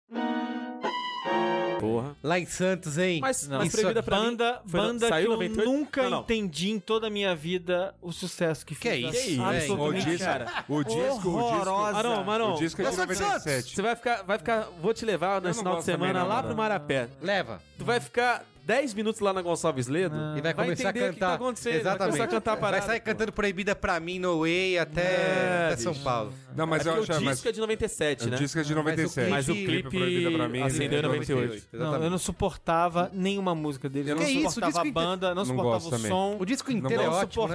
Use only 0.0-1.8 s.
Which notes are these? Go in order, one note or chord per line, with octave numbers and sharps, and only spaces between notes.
A#3 B3 D#4 F#5
B5 C6
E3 F3 A3 C#5 G5 A#5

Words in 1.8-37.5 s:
Porra. Lá em Santos, hein? Mas, Não, mas isso proibida pra banda mim. foi no- banda saiu que eu 98? nunca Não, não. entendi em toda a minha vida o sucesso que Que é fez. isso, O disco, cara. o disco, o disco, Horrorosa. Marão, Marão, o disco é de Eu sou de 97. você vai ficar, vai ficar. Vou te levar nesse final de semana não, lá pro Marapé. Leva. Tu vai ficar 10 minutos lá na Gonçalves Ledo E vai começar a entender o que cantar. tá acontecendo. Exatamente. Vai começar a cantar a parada. Vai sair pô. cantando Proibida Pra Mim no Way até, É, até São. Paulo. Não, mas é eu acho... o mas- disco é de 97, O né? disco é de 97. Mas o clipe clipe Proibida pra mim acendeu em é 98. Não, eu não suportava nenhuma música deles. Eu Que não isso, o suportava disco a banda, não, Não suportava o também. som. O disco Não inteiro é não ótimo, né?